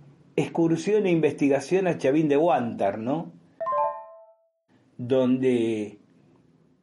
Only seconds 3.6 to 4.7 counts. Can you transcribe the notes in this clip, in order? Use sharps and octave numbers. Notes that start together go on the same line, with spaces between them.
E5
C6
D5
A5
E5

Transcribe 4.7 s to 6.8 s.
Donde